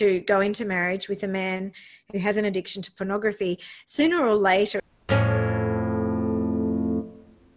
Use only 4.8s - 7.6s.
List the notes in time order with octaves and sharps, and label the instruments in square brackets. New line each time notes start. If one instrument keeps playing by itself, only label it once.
[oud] F2 A2 C#4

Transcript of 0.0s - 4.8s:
to go into marriage with a man who has an addiction to pornography, sooner or later,